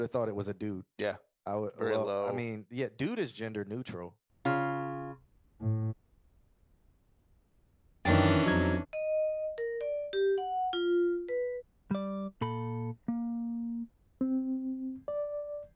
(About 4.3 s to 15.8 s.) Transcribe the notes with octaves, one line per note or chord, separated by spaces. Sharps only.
C#3 F4
A2
F#2 D#3 E3 C#4 D4 G5 A6
F2 F#3 D#4 G#6
D#5
A#4
D5
G4
F#5
F4
B4
G3 D5
A#2 A4 B5
A#3
C4
D5